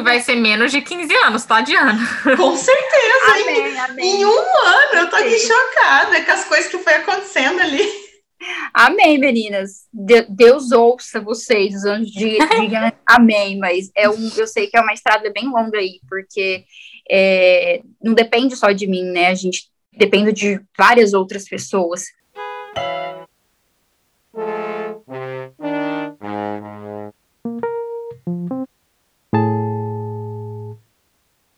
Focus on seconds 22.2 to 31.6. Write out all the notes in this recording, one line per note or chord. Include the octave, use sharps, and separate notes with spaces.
G#4 B4
E3 F#3 E5 F5 F#7
F3 G#3 A3 A4
C3
D#3 D4
G#2
G#2
A#3
A#4
F3
C4
A2 G#4 A5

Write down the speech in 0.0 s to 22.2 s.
que vai ser menos de 15 anos, tá, Diana? Com certeza. amém, em, amém. em um ano, eu tô aqui chocada com as coisas que foi acontecendo ali. Amém, meninas. De Deus ouça vocês, os anjos digam amém, mas é um, eu sei que é uma estrada bem longa aí, porque é, não depende só de mim, né? A gente dependo de várias outras pessoas.